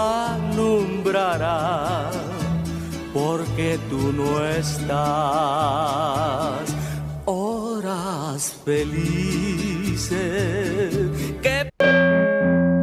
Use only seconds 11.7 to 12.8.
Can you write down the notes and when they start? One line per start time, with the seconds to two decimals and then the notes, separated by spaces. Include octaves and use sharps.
11.80 F2 C#5
12.11 G#3
12.41 F2